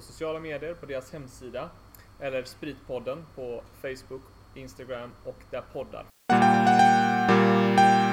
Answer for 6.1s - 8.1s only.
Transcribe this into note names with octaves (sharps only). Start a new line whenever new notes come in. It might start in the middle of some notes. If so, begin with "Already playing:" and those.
A#2 G3 A#3 F#5
G5
G5
F#5
G5
A#2 G3 A#3
G5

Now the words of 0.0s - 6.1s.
sociala medier, på deras hemsida, eller Spritpodden på Facebook, Instagram och där poddar